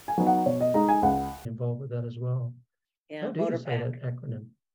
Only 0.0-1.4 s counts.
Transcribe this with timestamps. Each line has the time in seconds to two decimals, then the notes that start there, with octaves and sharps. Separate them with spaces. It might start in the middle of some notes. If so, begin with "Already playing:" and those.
0.08 G#5
0.18 F#3 B3 D#4
0.27 F#5
0.46 B2 C#5
0.60 D#5
0.74 G#3 D#4 A#5
0.89 G#5
1.02 C#2 F#5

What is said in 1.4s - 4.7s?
involved with that as well. Yeah, how do motor you say pack. that acronym?